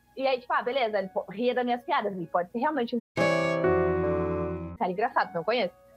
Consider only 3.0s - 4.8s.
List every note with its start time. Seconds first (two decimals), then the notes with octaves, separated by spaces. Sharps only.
3.17 C3 E3 C#5 D5
3.64 F2 F#4
4.03 D3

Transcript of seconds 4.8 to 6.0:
cara engraçado, não conheço.